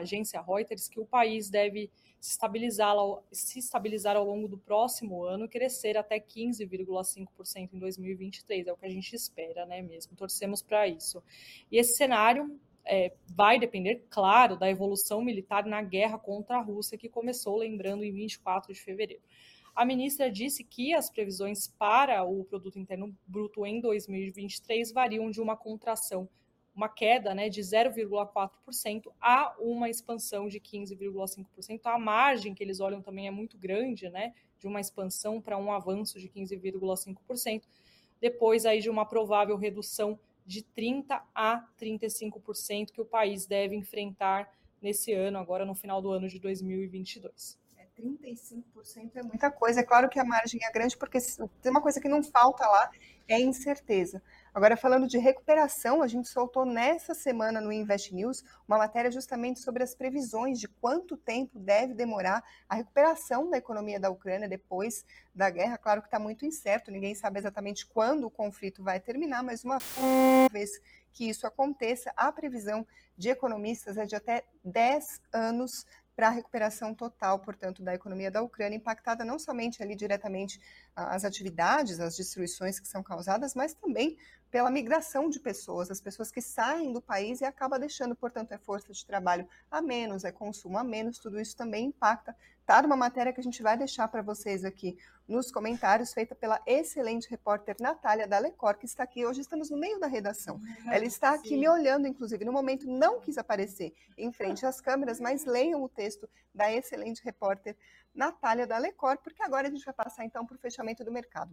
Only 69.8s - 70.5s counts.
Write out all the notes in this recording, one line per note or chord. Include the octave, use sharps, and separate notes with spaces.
C4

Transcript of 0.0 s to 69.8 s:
agência Reuters que o país deve se estabilizar, se estabilizar ao longo do próximo ano crescer até 15,5% em 2023, é o que a gente espera, né, mesmo, torcemos para isso. E esse cenário é, vai depender, claro, da evolução militar na guerra contra a Rússia, que começou, lembrando, em 24 de fevereiro. A ministra disse que as previsões para o produto interno bruto em 2023 variam de uma contração, uma queda, né, de 0,4% a uma expansão de 15,5%. A margem que eles olham também é muito grande, né, de uma expansão para um avanço de 15,5%, depois aí de uma provável redução de 30 a 35% que o país deve enfrentar nesse ano, agora no final do ano de 2022. 35% é muita coisa. É claro que a margem é grande, porque tem uma coisa que não falta lá, é incerteza. Agora, falando de recuperação, a gente soltou nessa semana no Invest News uma matéria justamente sobre as previsões de quanto tempo deve demorar a recuperação da economia da Ucrânia depois da guerra. Claro que está muito incerto, ninguém sabe exatamente quando o conflito vai terminar, mas uma